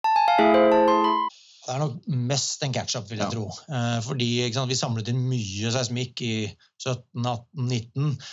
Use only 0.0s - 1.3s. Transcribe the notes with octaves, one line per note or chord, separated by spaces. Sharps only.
A5
G#5
F5
A3 E4 G#4 E5
C5
A5
C6
B5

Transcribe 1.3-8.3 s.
Det er nok mest en catch-up, vil jeg ja. tro. Eh, fordi sant, Vi samlet inn mye seismikk i 17, 18, 19,